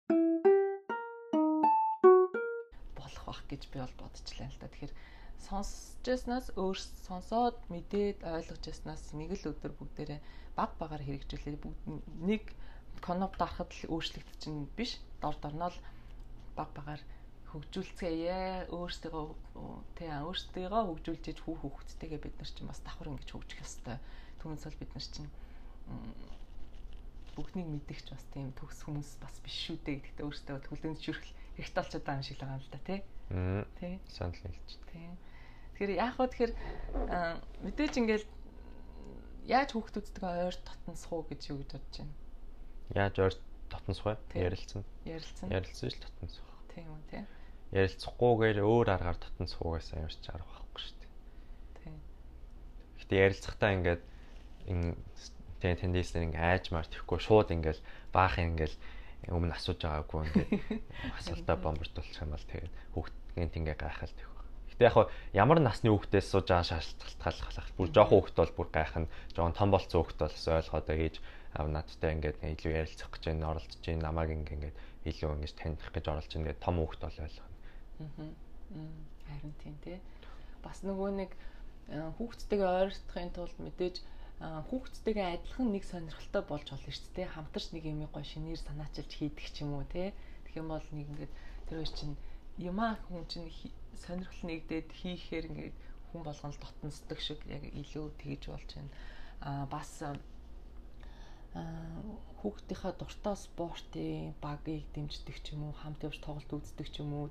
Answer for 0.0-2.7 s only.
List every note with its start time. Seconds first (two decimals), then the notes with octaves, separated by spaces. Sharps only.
0.10 E4
0.45 G4
0.89 A#4
1.33 D#4
1.63 A5
2.04 F#4
2.34 A#4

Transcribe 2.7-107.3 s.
болох бах гэж би бол бодчихлаа л да. Тэгэхээр сонсчээснаас өөр сонсоод мэдээд ойлгож яснаас нэг л өдөр бүгдээрээ баг багаар хэрэгжүүлээ бүгд нэг коноп дарахад л өөрчлөгдөж чинь биш дор дорноо л баг багаар хөгжүүлцгээе өөрсдөө тий өөрсдөө хөгжүүлж хүү хөвгттэйгээ бид нар чинь бас давхар ингэж хөгжих ёстой түүнээс бол бид нар чинь бүгднийг мэдгч бас тийм төгс хүмүүс бас биш шүү дээ гэдэгтээ өөрсдөө хүлээн зөвшөөрөх хэрэгтэй болчиход байгаа юм шиг л байгаа юм л да тий. Тий. Санал нийлж. Тий. Тэгэхээр яг хөө тэгэхээр мэдээж ингээл яаж хүүхдүүдтэйгээ ойр татнасах уу гэж юу гэж бодож байна. Яаж ойр татнасах вэ? Ярилцсан. Ярилцсан. Ярилцсан л татнасах. Тийм үү, тий. Ярилцахгүйгээр өөр аргаар татнасах уугаас ямарч арга байхгүй шүү дээ. Гэтэ ярилцахтаа ингээд тэгээ тэндээсээ ингээ айжмаар тэхгүй шууд ингээл баах ингээл өмнө асууж байгаагүй ингээд асуултаа бомбардуулчих юм бол тэгээд хүүхдийн ингээ гайхал тэх. Гэтэ яг ямар насны хүүхдээс сууж байгаа шалтгааллах бүр жоохон хүүхд бол бүр гайхна. Жоохон том болцсон хүүхд бол ойлгоод ээж аав надтай ингээд илүү ярилцах гэж байна, оролцож байна, намайг ингээд илүү ингэж таних гэж оролж байна гэдэг том хүүхд бол ойлгоно. Харин тийм тий. Бас нөгөө нэг хүүхдтэйгээ ойртохын тулд мэдээж хүүхдтэйгээ адилхан нэг сонирхолтой болж болно шүү дээ. Хамтарч нэг юм гоё шинээр санаачилж хийдэг ч юм уу те. Тэгэх юм бол нэг ингээд тэр хоёр чинь юмаа хүн чинь сонирхол нэгдээд хийхээр ингээд хүн болгон л дотносдог шиг яг илүү тэгж болж байна. Аа бас хүүхдийнхаа дуртай спортын багийг дэмждэг ч юм уу хамт явж тоглолт үздэг ч юм уу